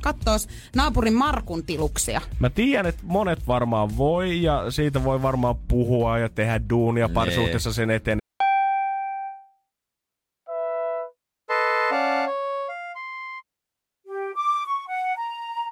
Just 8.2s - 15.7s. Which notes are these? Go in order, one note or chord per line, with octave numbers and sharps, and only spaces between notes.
G5
B4 E5
A4 B4 D#5 A5 C6
C#4 D5 F5 F#5 A5
C#5
F5
C6
G4
D6
C#6
F#5
A#5